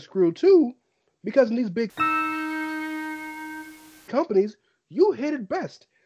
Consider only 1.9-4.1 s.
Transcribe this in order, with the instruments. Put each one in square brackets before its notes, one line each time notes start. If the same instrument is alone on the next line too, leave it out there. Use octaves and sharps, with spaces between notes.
[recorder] D#4 [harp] E6 A#6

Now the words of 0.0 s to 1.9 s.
screwed too, because in these big